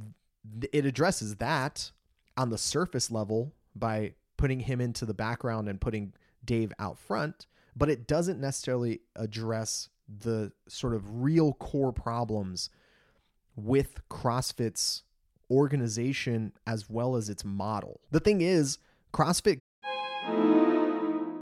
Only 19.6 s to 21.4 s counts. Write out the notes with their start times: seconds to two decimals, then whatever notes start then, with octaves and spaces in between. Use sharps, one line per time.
19.84 C5 G#5
20.23 F3 A3 B3 D#4 E4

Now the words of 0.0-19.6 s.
it addresses that on the surface level by putting him into the background and putting Dave out front, but it doesn't necessarily address the sort of real core problems with CrossFit's organization as well as its model. The thing is, CrossFit